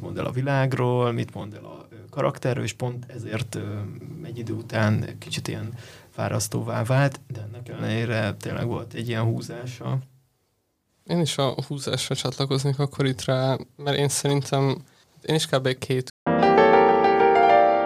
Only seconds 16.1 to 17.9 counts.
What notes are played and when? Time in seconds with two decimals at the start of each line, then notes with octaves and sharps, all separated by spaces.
16.26 F2 E3 G3 A#3
16.43 G4
16.58 A4 C#5
16.73 G4 A#4
16.89 G4
17.04 G4
17.20 G4 A#4
17.35 F5
17.43 G5
17.49 D5 F5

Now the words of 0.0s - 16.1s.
mond el a világról, mit mond el a karakterről, és pont ezért egy idő után kicsit ilyen fárasztóvá vált, de ennek ellenére tényleg volt egy ilyen húzása. Én is a húzásra csatlakoznék akkor itt rá, mert én szerintem én is kb. két